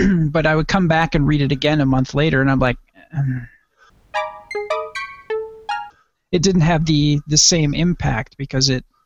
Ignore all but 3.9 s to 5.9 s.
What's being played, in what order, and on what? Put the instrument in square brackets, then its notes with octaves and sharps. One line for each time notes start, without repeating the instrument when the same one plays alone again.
[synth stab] D#5 G#5 A#5 B5 D6
G#4 C7
A4 D#5 B5 D6 D#6
C#6 G6 B6 C#7 D7
A4
G#5 A#5 F6